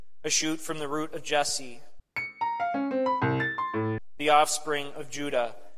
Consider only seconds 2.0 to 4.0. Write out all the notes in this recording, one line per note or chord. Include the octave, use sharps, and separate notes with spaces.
C#7
A#5
F5
C#4
C4
B5
C2
A6
C6
A2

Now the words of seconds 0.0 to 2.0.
a shoot from the root of Jesse,